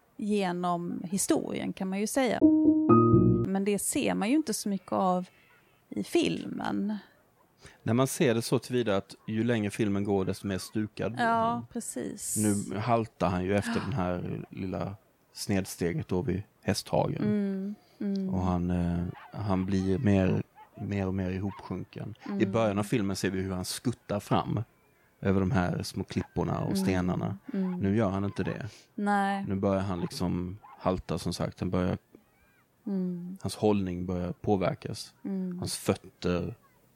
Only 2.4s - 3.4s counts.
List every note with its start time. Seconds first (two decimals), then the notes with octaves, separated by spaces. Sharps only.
2.41 D#4
2.65 D#4
2.88 A#2 D#6
3.12 B1